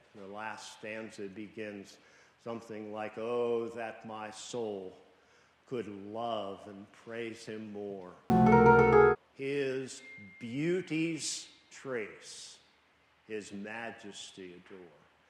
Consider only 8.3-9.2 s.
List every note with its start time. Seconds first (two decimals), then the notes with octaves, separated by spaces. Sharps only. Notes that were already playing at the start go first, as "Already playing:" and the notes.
Already playing: C#2 C3 F3 A3 F#4
8.46 A4
8.52 A#4
8.66 A#4
8.79 A4
8.92 G#4